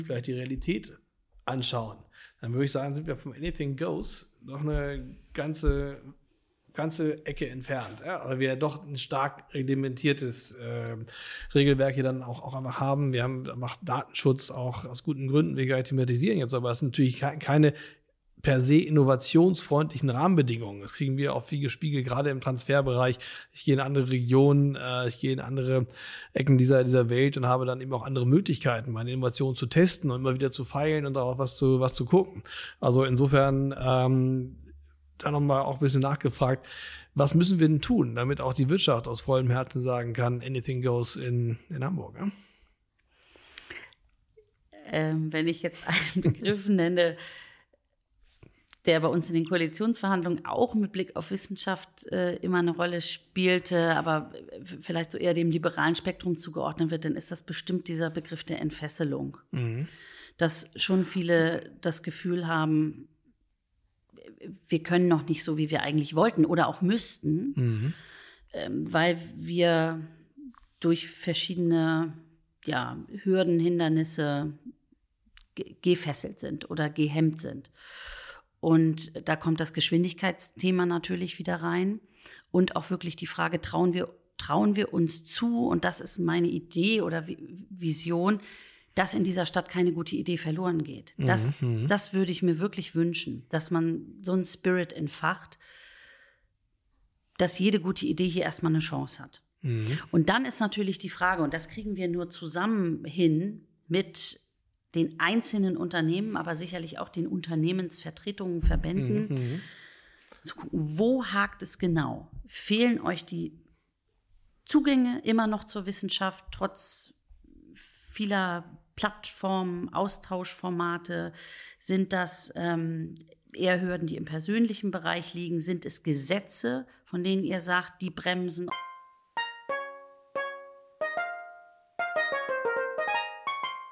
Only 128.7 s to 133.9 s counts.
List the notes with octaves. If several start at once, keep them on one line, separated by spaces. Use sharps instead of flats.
C6
A#5
C#5
C#5
D#5
F5
F5
D#5
C#5
C5
A#4
C5
D#5
G#5
A#5
C#6
C6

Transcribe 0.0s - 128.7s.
mhm. vielleicht die Realität anschauen, dann würde ich sagen, sind wir vom Anything Goes noch eine ganze ganze Ecke entfernt, ja, weil wir ja doch ein stark reglementiertes äh, Regelwerk hier dann auch, auch einfach haben. Wir haben macht Datenschutz auch aus guten Gründen, wir thematisieren jetzt, aber es sind natürlich keine per se innovationsfreundlichen Rahmenbedingungen. Das kriegen wir auch viel gespiegelt, gerade im Transferbereich. Ich gehe in andere Regionen, äh, ich gehe in andere Ecken dieser, dieser Welt und habe dann eben auch andere Möglichkeiten, meine Innovation zu testen und immer wieder zu feilen und darauf was zu, was zu gucken. Also insofern, ähm, da nochmal auch ein bisschen nachgefragt, was müssen wir denn tun, damit auch die Wirtschaft aus vollem Herzen sagen kann, anything goes in, in Hamburg? Ja? Ähm, wenn ich jetzt einen Begriff nenne, der bei uns in den Koalitionsverhandlungen auch mit Blick auf Wissenschaft äh, immer eine Rolle spielte, aber vielleicht so eher dem liberalen Spektrum zugeordnet wird, dann ist das bestimmt dieser Begriff der Entfesselung. Mhm. Dass schon viele das Gefühl haben, wir können noch nicht so, wie wir eigentlich wollten oder auch müssten, mhm. ähm, weil wir durch verschiedene ja, Hürden, Hindernisse gefesselt sind oder gehemmt sind. Und da kommt das Geschwindigkeitsthema natürlich wieder rein und auch wirklich die Frage, trauen wir, trauen wir uns zu? Und das ist meine Idee oder Vision, dass in dieser Stadt keine gute Idee verloren geht. Das, mhm. das würde ich mir wirklich wünschen, dass man so einen Spirit entfacht, dass jede gute Idee hier erstmal eine Chance hat. Mhm. Und dann ist natürlich die Frage, und das kriegen wir nur zusammen hin mit den einzelnen Unternehmen, aber sicherlich auch den Unternehmensvertretungen, Verbänden, mhm, mhm. zu gucken, wo hakt es genau? Fehlen euch die Zugänge immer noch zur Wissenschaft, trotz vieler Plattformen, Austauschformate? Sind das ähm, eher Hürden, die im persönlichen Bereich liegen? Sind es Gesetze, von denen ihr sagt, die bremsen